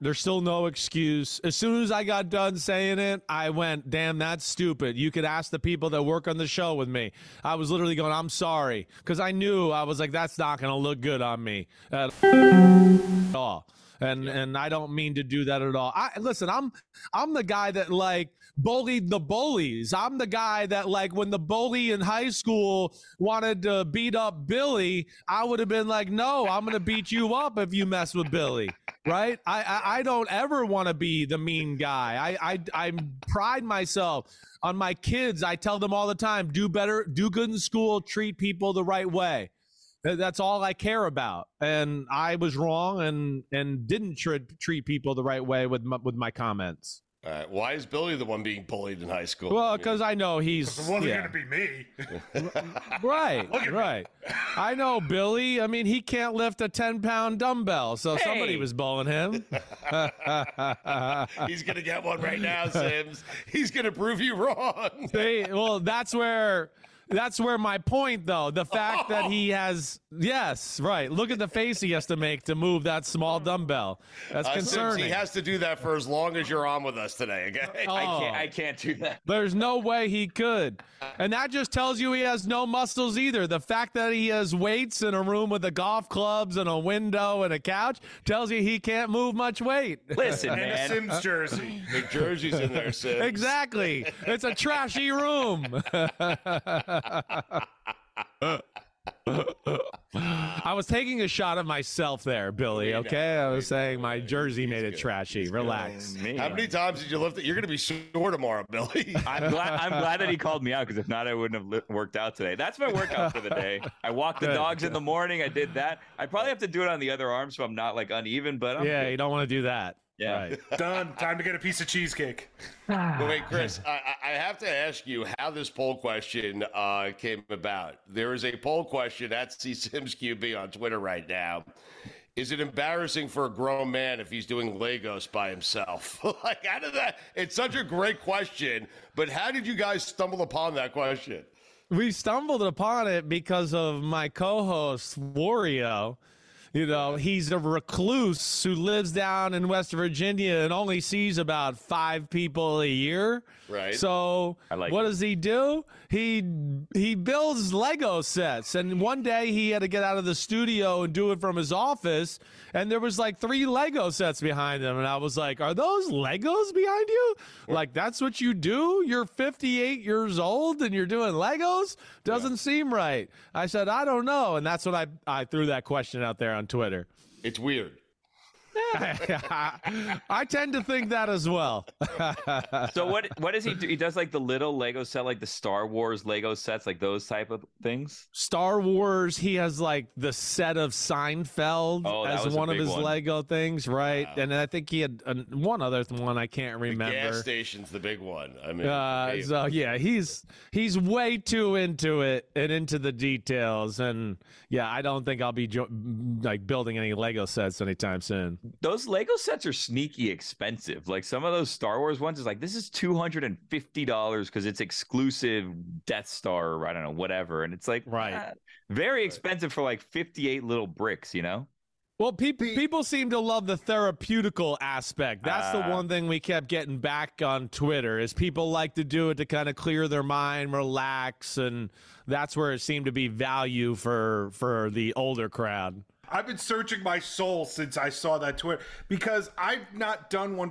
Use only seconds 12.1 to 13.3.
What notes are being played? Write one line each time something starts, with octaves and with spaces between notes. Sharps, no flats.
G4
C4
G4
F#3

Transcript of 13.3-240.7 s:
all and yeah. and I don't mean to do that at all. I listen, I'm I'm the guy that like bullied the bullies. I'm the guy that like when the bully in high school wanted to beat up Billy, I would have been like, "No, I'm going to beat you up if you mess with Billy." Right? I I, I don't ever want to be the mean guy. I I I pride myself on my kids. I tell them all the time, do better, do good in school, treat people the right way. That's all I care about. And I was wrong and and didn't tr- treat people the right way with my, with my comments. Uh, why is Billy the one being bullied in high school? Well, because I, mean, I know he's. It wasn't yeah. going to be me. right, right. I know Billy. I mean, he can't lift a 10 pound dumbbell, so hey. somebody was bullying him. he's going to get one right now, Simms. He's going to prove you wrong. See, well, that's where that's where my point, though. The fact that he has, yes, right. Look at the face he has to make to move that small dumbbell. That's uh, concerning. He has to do that for as long as you're on with us today. Okay, oh, I can't. I can't do that. There's no way he could, and that just tells you he has no muscles either. The fact that he has weights in a room with the golf clubs and a window and a couch tells you he can't move much weight. Listen, and man. a Simms jersey. the jersey's in there, Simms. Exactly. It's a trashy room. I was taking a shot of myself there, Billy. Okay, I was saying my jersey made it trashy. Relax. How many times did you lift it? You're going to be sore tomorrow, Billy. I'm glad. I'm glad that he called me out because if not, I wouldn't have worked out today. That's my workout for the day. I walked the dogs in the morning. I did that. I probably have to do it on the other arm so I'm not like uneven. But I'm yeah, good. you don't want to do that. Yeah. Right. Done. Time to get a piece of cheesecake. but wait, Chris, I, I, have to ask you how this poll question uh, came about. There is a poll question at C Simms QB on Twitter right now. Is it embarrassing for a grown man if he's doing Legos by himself? like, how did that? It's such a great question, but how did you guys stumble upon that question? We stumbled upon it because of my co-host Florio you know, he's a recluse who lives down in West Virginia and only sees about five people a year. Right. So like what it. does he do? He he builds Lego sets. And one day he had to get out of the studio and do it from his office. And there was like three Lego sets behind him. And I was like, Are those Legos behind you? Like that's what you do? You're 58 years old and you're doing Legos? Doesn't yeah. seem right. I said, I don't know. And that's when I, I threw that question out there on Twitter. It's weird. I tend to think that as well. so what what does he do? He does like the little Lego set, like the Star Wars Lego sets, like those type of things. Star Wars. He has like the set of Seinfeld oh, as one of his one. Lego things, right? Wow. And I think he had uh, one other one I can't remember. The gas station's the big one. I mean, uh, so yeah, he's he's way too into it and into the details, and yeah, I don't think I'll be jo- like building any Lego sets anytime soon those Lego sets are sneaky expensive. Like some of those Star Wars ones is like this is two hundred and fifty dollars because it's exclusive Death Star or I don't know whatever, and it's like right, ah, very expensive for like fifty eight little bricks, you know. Well, pe- people seem to love the therapeutical aspect. That's uh, the one thing we kept getting back on Twitter is people like to do it to kind of clear their mind, relax, and that's where it seemed to be value for for the older crowd. I've been searching my soul since I saw that tweet because I've not done one